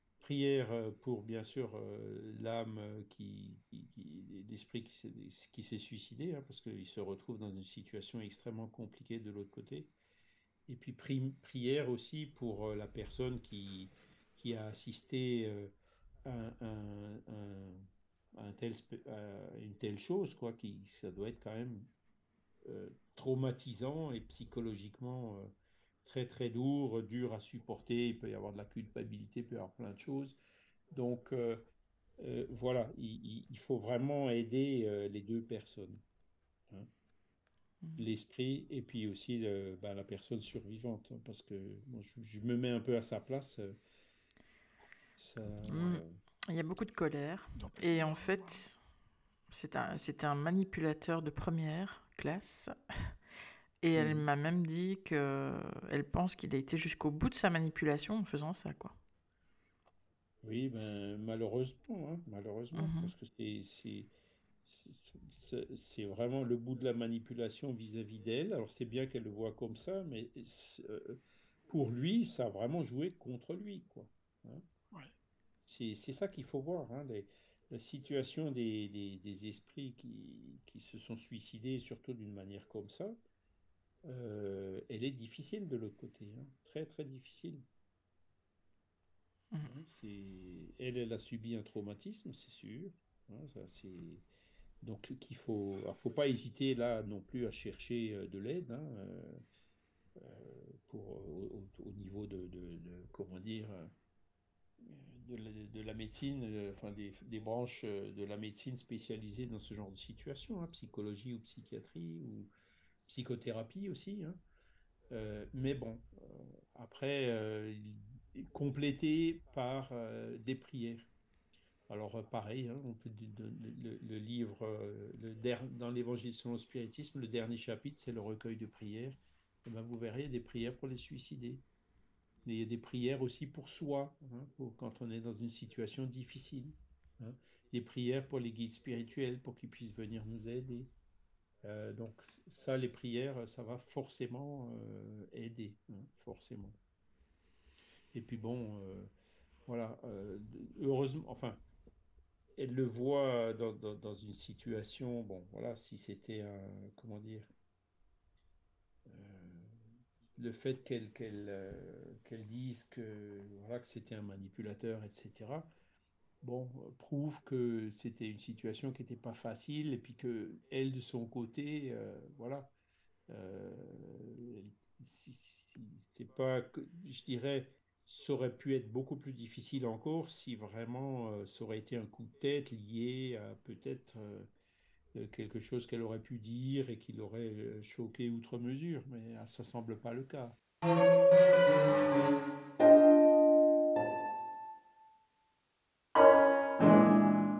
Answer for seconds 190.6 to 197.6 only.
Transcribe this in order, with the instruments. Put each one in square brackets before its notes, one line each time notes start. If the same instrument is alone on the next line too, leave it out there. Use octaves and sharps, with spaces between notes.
[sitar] E3
C#5
F3
B4
D3
G2
C#3
[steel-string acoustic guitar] D4 F4 D#5 G5
A5
[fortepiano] C#4 A#4 D#5 B5
A#2 E3 G#3 D4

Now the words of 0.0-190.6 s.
prière euh, pour bien sûr euh, l'âme qui, l'esprit qui s'est suicidé, hein, parce qu'il se retrouve dans une situation extrêmement compliquée de l'autre côté. Et puis prière aussi pour la personne qui, qui a assisté à, une telle chose, quoi, qui ça doit être quand même traumatisant et psychologiquement très très lourd, dur à supporter, il peut y avoir de la culpabilité, il peut y avoir plein de choses. Donc euh, euh, voilà, il, faut vraiment aider euh, les deux personnes. Hein. Mmh. L'esprit et puis aussi ben, la personne survivante, hein, parce que je, me mets un peu à sa place. Mmh. Il y a beaucoup de colère. Et en fait, c'est un, un manipulateur de première classe. Et elle mmh. m'a même dit qu'elle pense qu'il a été jusqu'au bout de sa manipulation en faisant ça, quoi. Oui, ben, malheureusement, hein, malheureusement, mmh parce que c'est vraiment le bout de la manipulation vis-à-vis d'elle. Alors c'est bien qu'elle le voit comme ça, mais euh, pour lui, ça a vraiment joué contre lui, quoi. Hein. C'est ça qu'il faut voir, hein, la situation des, des, esprits qui, qui, se sont suicidés, surtout d'une manière comme ça. Euh, elle est difficile de l'autre côté, hein. très très difficile. Mhm. Elle, elle a subi un traumatisme, c'est sûr. Hein, ça, donc qu'il faut, faut pas hésiter là non plus à chercher euh, de l'aide hein, euh, pour au, niveau de, comment dire de la, médecine, enfin des, branches de la médecine spécialisées dans ce genre de situation, psychologie ou psychiatrie ou psychothérapie aussi. mais bon, après, complété par des prières. Alors euh, pareil, hein, on peut, le, livre, euh, le dans l'Évangile selon le spiritisme, le dernier chapitre, c'est le recueil de prières. Et eh ben, vous verrez, il y a des prières pour les suicider. il y a des prières aussi pour soi, hein, quand on est dans une situation difficile. Hein. Des prières pour les guides spirituels, pour qu'ils puissent venir nous aider. Euh, donc ça, les prières, ça va forcément aider, forcément. Et puis bon, voilà, heureusement, enfin, elle le voit dans, dans, une situation, bon, voilà, si c'était un, comment dire, euh, le fait qu'elle qu'elle euh, qu'elle dise que voilà que c'était un manipulateur, etc. Bon, prouve que c'était une situation qui n'était pas facile et puis que elle de son côté, euh, voilà, c'était pas, je dirais, ça aurait pu être beaucoup plus difficile encore si vraiment euh, ça aurait été un coup de tête lié à peut-être euh, euh, quelque chose qu'elle aurait pu dire et qui l'aurait choqué outre mesure, mais ça semble pas le cas.